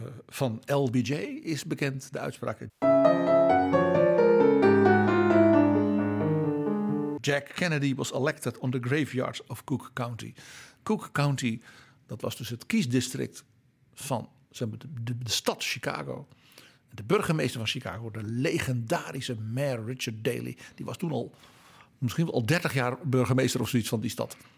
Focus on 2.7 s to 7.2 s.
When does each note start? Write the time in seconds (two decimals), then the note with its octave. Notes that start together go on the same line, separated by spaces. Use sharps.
2.82 C#3 E5
3.05 F3 D#5
3.27 C#3 E5
3.49 F#2 F#5
3.72 F3 C#5
3.94 F3 D5
4.18 G#3 A#4
4.40 C#3 A4
4.62 G#2 G4
4.85 G#2 F#4
5.07 G#2 F4
5.30 G#2 E4
5.53 G#2 D4
5.75 G#3
5.98 G#2
6.20 D#3
6.43 D3
6.66 G#3
6.89 D3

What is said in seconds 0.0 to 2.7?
van LBJ is bekend de uitspraak.